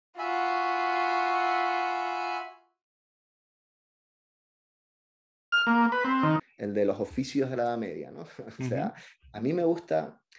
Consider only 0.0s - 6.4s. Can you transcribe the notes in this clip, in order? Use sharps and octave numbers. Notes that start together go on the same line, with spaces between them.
F4 F#4 E5 G#5 B5
F6
A#3
B4
C4
D#3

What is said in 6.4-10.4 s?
el de los oficios de la Edad Media, ¿no? o sea, a mí me gusta